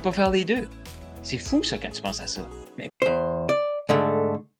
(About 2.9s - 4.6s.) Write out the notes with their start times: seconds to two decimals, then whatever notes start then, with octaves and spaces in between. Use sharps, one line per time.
3.02 E2 C5
3.49 D5
3.89 G#2 D3 A3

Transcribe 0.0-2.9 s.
pas faire les deux. C'est fou, ça, quand tu penses à ça.